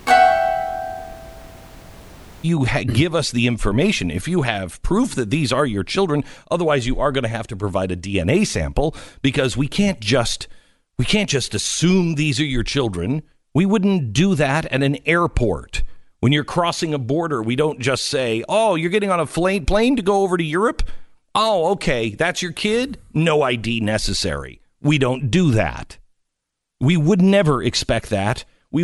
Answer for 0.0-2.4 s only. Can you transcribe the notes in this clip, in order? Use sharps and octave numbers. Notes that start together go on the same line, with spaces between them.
E5 F#5 G5 C#6